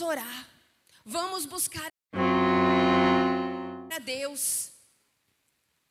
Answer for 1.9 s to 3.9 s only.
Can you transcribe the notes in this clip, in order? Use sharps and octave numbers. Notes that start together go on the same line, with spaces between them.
F#2 F#3 C4 F4